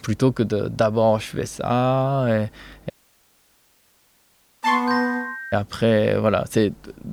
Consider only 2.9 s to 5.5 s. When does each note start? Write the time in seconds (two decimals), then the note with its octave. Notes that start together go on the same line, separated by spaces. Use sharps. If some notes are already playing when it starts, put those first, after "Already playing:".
4.64 B3 A5 C6 C#6
4.88 G6 A#6